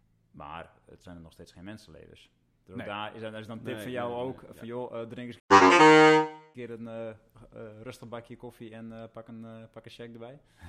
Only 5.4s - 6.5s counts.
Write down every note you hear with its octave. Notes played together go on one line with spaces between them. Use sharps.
G2
F#2
F3
D#3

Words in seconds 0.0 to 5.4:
Maar het zijn er nog steeds geen mensenlevens. Dus Nee. daar is, dan een tip Nee, voor jou nee, ook, van joh, drink eens een